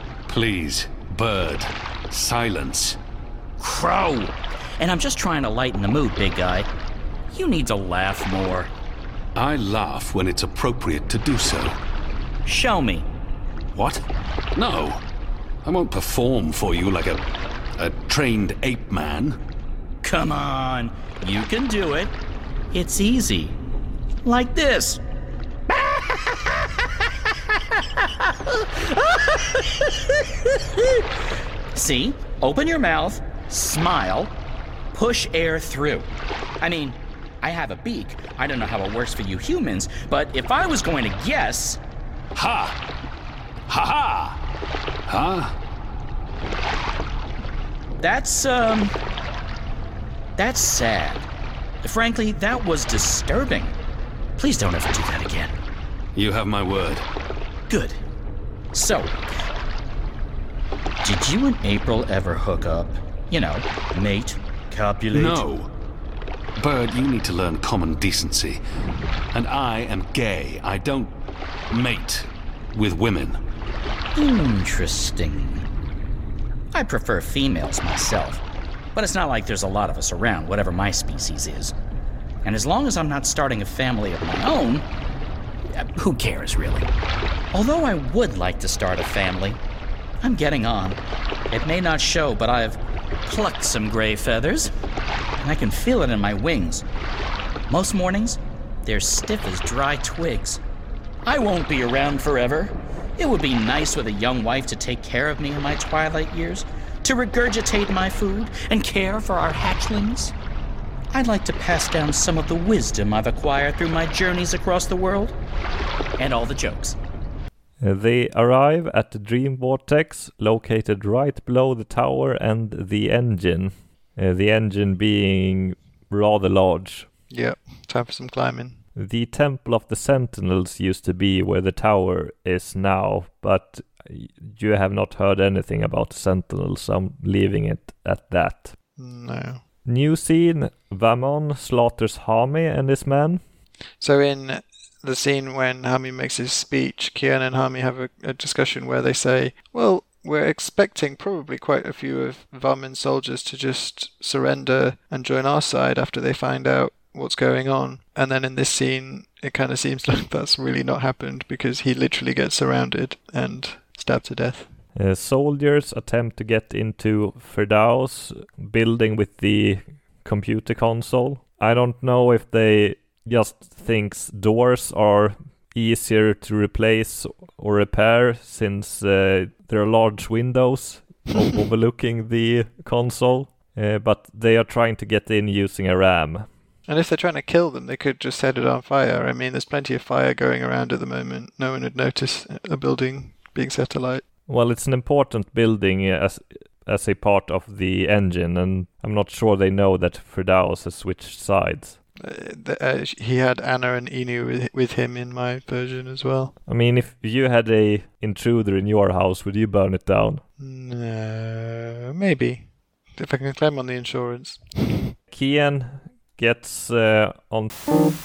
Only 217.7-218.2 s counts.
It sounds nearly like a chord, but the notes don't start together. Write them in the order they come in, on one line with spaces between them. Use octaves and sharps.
D4 D#3 F3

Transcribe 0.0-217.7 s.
Please, bird, silence. Crow! And I'm just trying to lighten the mood, big guy. You need to laugh more. I laugh when it's appropriate to do so. Show me. What? No. I won't perform for you like a. a trained ape man. Come on, you can do it. It's easy. Like this. See? Open your mouth, smile, push air through. I mean, I have a beak. I don't know how it works for you humans, but if I was going to guess. Ha! Ha ha! Huh? That's, um. That's sad. Frankly, that was disturbing. Please don't ever do that again. You have my word. Good. So, did you and April ever hook up? You know, mate, copulate? No. Bird, you need to learn common decency. And I am gay. I don't mate with women. Interesting. I prefer females myself, but it's not like there's a lot of us around, whatever my species is. And as long as I'm not starting a family of my own, uh, who cares really? Although I would like to start a family, I'm getting on. It may not show, but I've plucked some gray feathers, and I can feel it in my wings. Most mornings, they're stiff as dry twigs. I won't be around forever. It would be nice with a young wife to take care of me in my twilight years, to regurgitate my food and care for our hatchlings. I'd like to pass down some of the wisdom I've acquired through my journeys across the world, and all the jokes. They arrive at the Dream Vortex, located right below the tower and the engine. Uh, the engine being rather large. Yep, time for some climbing. The Temple of the Sentinels used to be where the tower is now, but you have not heard anything about the Sentinels, so I'm leaving it at that. No. New scene Vamon slaughters Hami and his men. So in the scene when Hami makes his speech, Kian and Hami have a, a discussion where they say, "Well, we're expecting probably quite a few of Vamon's soldiers to just surrender and join our side after they find out what's going on." And then in this scene, it kind of seems like that's really not happened because he literally gets surrounded and stabbed to death. Uh, soldiers attempt to get into Firdaus building with the computer console. I don't know if they just thinks doors are easier to replace or repair since uh, there are large windows overlooking the console. Uh, but they are trying to get in using a RAM. And if they're trying to kill them, they could just set it on fire. I mean, there's plenty of fire going around at the moment. No one would notice a building being set alight. Well, it's an important building as as a part of the engine, and I'm not sure they know that Firdaus has switched sides. Uh, the, uh, he had Anna and Enu with, with him in my version as well. I mean, if you had a intruder in your house, would you burn it down? No, maybe. If I can claim on the insurance. Kian gets uh, on